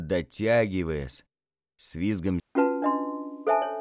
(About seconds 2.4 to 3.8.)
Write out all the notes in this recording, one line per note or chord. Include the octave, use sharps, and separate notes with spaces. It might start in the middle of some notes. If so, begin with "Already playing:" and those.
C#4 F4 F#4 B4 A5
D4 D#5 C6
A4 C5 E5 G#5 A5
C#5